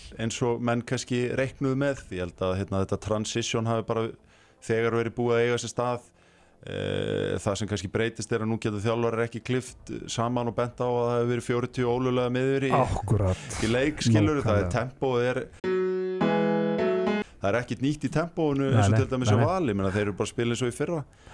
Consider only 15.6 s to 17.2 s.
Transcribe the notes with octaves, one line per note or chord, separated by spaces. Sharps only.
F#3
E3 G#3
F#3 A3
G#3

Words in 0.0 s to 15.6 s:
eins og menn kannski reiknuð með. Ég held að hérna, þetta transition hafi bara þegar verið búið að eiga sér stað það sem kannski breytist er að nú getur þjálfarar ekki klift saman og bent á að það hefur verið 40 ólulega miður í, í leik skilur það er tempóið er,